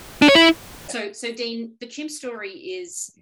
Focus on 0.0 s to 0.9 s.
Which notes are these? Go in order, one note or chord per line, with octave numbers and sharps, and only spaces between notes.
D4
C#5
E4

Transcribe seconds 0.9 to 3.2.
so so Dean, the chimp story is